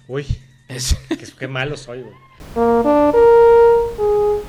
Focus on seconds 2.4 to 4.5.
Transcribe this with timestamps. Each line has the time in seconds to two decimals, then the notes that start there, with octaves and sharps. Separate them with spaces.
2.57 A#3
2.84 D4
3.14 A#4
3.99 G#4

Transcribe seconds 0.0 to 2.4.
Uy, qué, qué malo soy, güey.